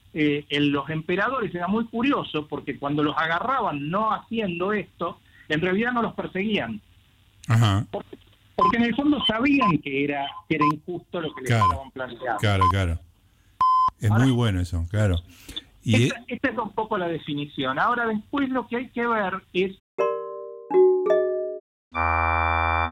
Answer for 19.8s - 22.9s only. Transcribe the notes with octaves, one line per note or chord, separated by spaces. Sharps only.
G4 A#4 D5 C6
D4 F#4
G#4 D#5
E2 D6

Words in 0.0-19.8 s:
eh, los emperadores era muy curioso porque cuando los agarraban no haciendo esto en realidad no los perseguían. Ajá. Porque en el fondo sabían que era, que era injusto lo que les estaban planteando. Claro, claro. Es muy bueno eso, claro. Y esta, es un poco la definición. Ahora después lo que hay que ver es